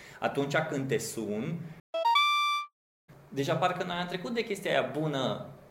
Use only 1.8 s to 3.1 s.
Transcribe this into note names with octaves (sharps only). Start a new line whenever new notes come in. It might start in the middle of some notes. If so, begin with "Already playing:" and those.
E5
A#5
D6